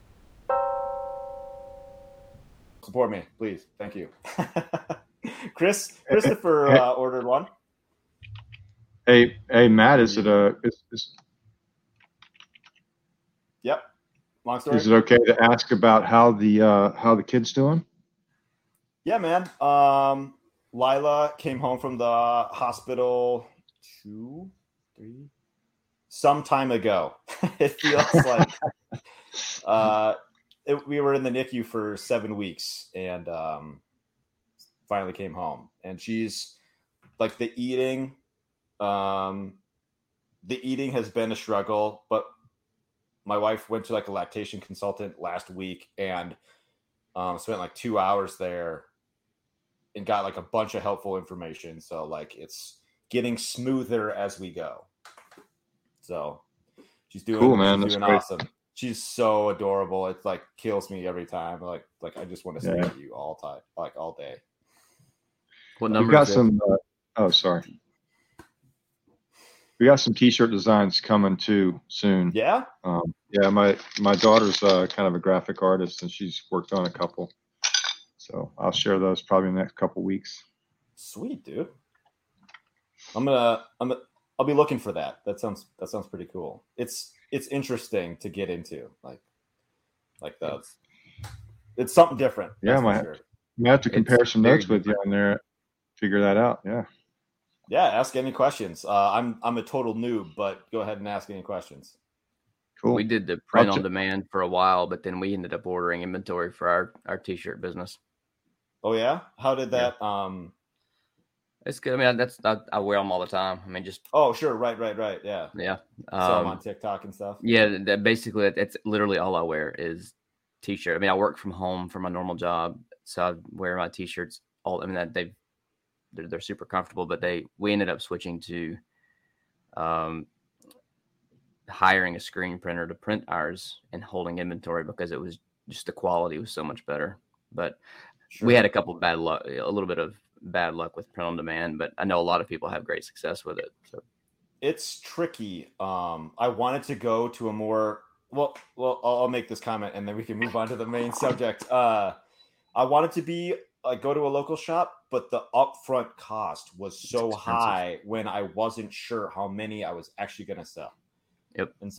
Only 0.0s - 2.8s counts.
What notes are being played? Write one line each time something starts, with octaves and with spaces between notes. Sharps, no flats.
C5 C#5 G5 A#5 E6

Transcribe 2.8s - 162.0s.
support me, please. Thank you. Chris Christopher uh, ordered one. Hey, hey, Matt, is it a is, is, Yep. Long story. is it okay to ask about how the uh, how the kid's doing? Yeah, man. Um, Lila came home from the hospital two, three, some time ago. it feels like uh, it, we were in the NICU for seven weeks and um, finally came home. And she's like the eating, um, the eating has been a struggle, but my wife went to like a lactation consultant last week and um, spent like two hours there and got like a bunch of helpful information. So like it's getting smoother as we go. So she's doing Cool, man. She's doing awesome. She's so adorable. It's like kills me every time. Like like I just want to stare Yeah. at you all time, like all day. What number? We number? got is some. Uh, oh, sorry. We got some T-shirt designs coming too soon. Yeah. Um, yeah, my my daughter's uh, kind of a graphic artist, and she's worked on a couple. So I'll share those probably in the next couple weeks. Sweet, dude. I'm gonna I'm gonna, I'll be looking for that. That sounds that sounds pretty cool. It's it's interesting to get into. Like like the it's something different. Yeah, that's for my- sure. We have to It's compare some very notes with you on there. Figure that out. Yeah. Yeah, ask any questions. Uh, I'm I'm a total noob, but go ahead and ask any questions. Cool. We did the print I'll on ch- demand for a while, but then we ended up ordering inventory for our our t-shirt business. Oh yeah, how did that? Um. It's good. I mean, that's I, I wear them all the time. I mean, just Oh sure, right, right, right. Yeah. yeah. So I'm Um, on TikTok and stuff. Yeah, that basically it's literally all I wear is t-shirt. I mean, I work from home for my normal job, so I wear my t-shirts all. I mean, that they they're, they're super comfortable, but they we ended up switching to um hiring a screen printer to print ours and holding inventory because it was just the quality was so much better. But Sure. we had a couple bad luck, a little bit of bad luck with print on demand, but I know a lot of people have great success with it. So it's tricky. Um, I wanted to go to a more well. Well, I'll, I'll make this comment and then we can move on to the main subject. Uh, I wanted to be like go to a local shop, but the upfront cost was so high when I wasn't sure how many I was actually going to sell. Yep. And it's